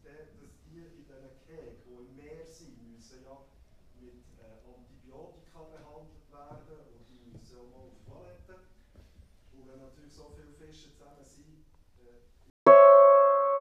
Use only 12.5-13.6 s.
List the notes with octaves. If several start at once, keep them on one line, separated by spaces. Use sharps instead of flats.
C5 C#5 E5